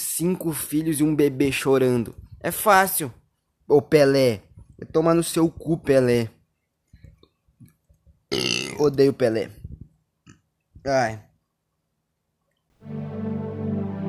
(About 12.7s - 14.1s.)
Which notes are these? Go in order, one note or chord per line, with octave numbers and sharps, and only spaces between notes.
G2 D3 A3
G2 E3 G3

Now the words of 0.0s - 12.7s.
cinco filhos e um bebê chorando. É fácil. Ô Pelé. Toma no seu cu, Pelé. Odeio Pelé. Ai.